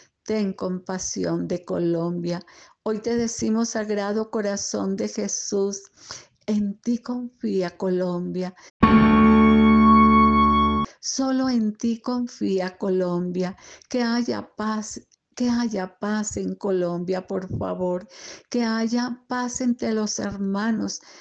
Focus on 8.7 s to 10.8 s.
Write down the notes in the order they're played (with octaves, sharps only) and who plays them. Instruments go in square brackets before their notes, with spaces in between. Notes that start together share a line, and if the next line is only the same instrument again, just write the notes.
[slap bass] D2 A3 [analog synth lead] C#6